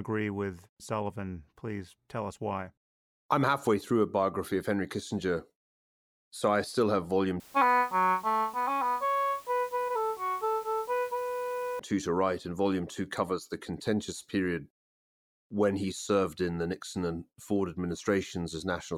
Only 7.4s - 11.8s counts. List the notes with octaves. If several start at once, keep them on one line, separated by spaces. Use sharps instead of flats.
C#4
B3
F#3
A3
B3
C#4
B3
C#5
B4
B4
B4
A4
F#4
A4
A4
B4
B4